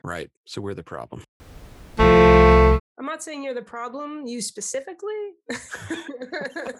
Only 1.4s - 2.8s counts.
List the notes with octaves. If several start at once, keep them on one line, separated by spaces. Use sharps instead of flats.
C2 F3 A3